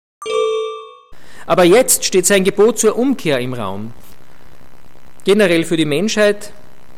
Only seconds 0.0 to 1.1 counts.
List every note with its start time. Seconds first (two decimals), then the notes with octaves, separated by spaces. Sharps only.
0.22 D6
0.26 A4
0.30 B4
0.34 C#6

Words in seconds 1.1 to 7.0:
Aber jetzt steht sein Gebot zur Umkehr im Raum. Generell für die Menschheit